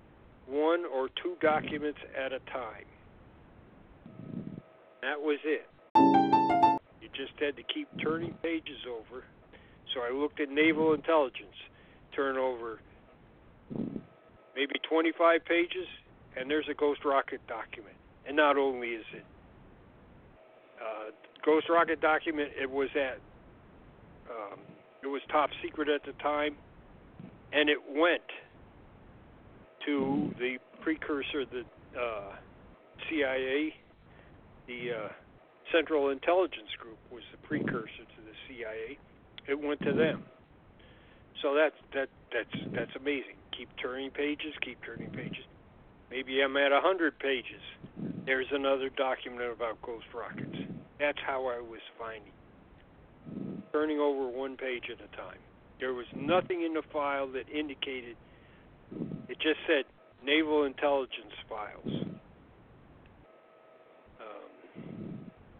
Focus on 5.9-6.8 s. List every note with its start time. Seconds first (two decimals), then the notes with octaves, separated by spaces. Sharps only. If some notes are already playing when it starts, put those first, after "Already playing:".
5.95 C#3 G3 C#4 E4 A5
6.14 G5
6.33 A5
6.50 F5
6.63 A5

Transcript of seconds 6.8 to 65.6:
You just had to keep turning pages over. So I looked at naval intelligence, turn over maybe 25 pages, and there's a ghost rocket document. And not only is it uh, ghost rocket document, it was at um, it was top secret at the time, and it went to the precursor, the uh, CIA, the uh, Central Intelligence Group was the precursor to the CIA. It went to them. So that's that that's that's amazing. Keep turning pages, keep turning pages. Maybe I'm at a hundred pages. There's another document about ghost rockets. That's how I was finding. Turning over one page at a time. There was nothing in the file that indicated. It just said naval intelligence files. Um,